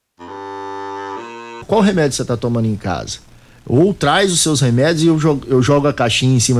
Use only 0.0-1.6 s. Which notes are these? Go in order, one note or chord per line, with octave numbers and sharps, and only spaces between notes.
F2
G2
A#2